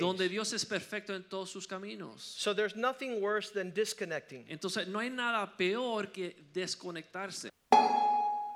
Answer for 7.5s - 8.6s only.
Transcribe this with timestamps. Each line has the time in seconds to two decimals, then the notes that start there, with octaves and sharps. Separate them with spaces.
7.72 G#5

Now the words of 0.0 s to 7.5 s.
donde Dios es perfecto en todos sus caminos. So there's nothing worse than disconnecting. Entonces no hay nada peor que Uh, desconectarse.